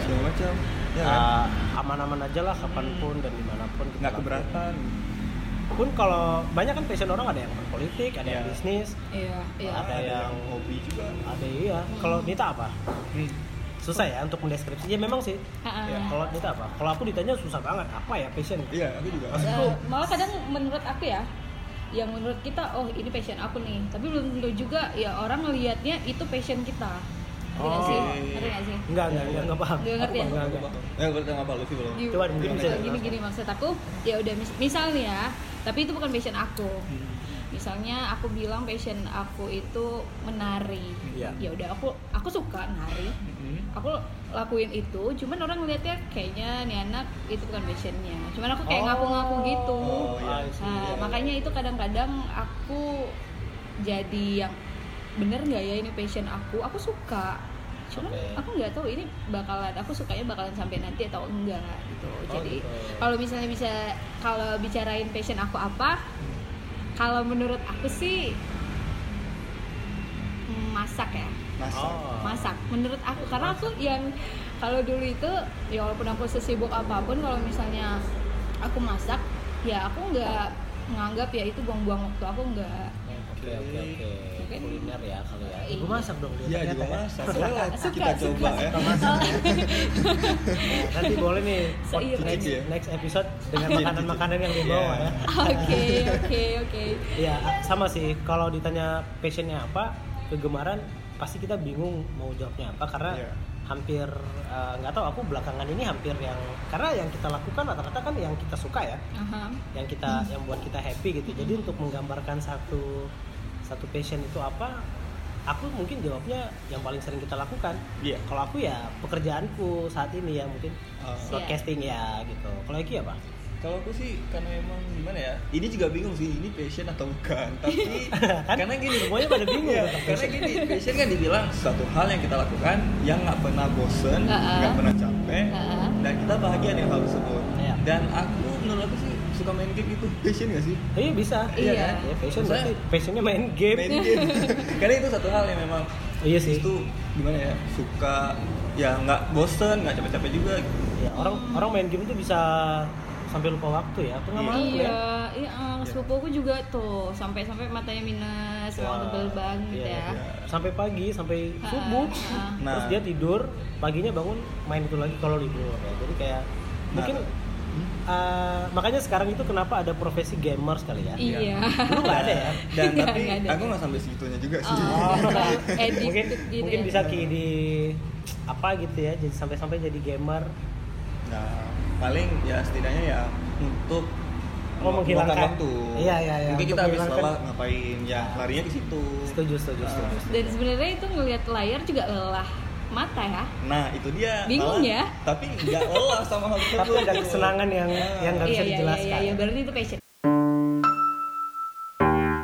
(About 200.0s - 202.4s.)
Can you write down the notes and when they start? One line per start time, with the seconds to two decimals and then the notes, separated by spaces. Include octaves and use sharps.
200.24 D3
200.84 E6
202.00 D#2